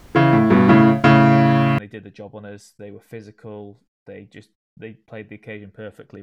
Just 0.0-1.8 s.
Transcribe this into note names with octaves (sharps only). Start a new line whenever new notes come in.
C#3 E3
A2
G2 B2
A2 C#3
A2 C#3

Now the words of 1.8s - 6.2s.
They did the job on us. They were physical. They just they played the occasion perfectly.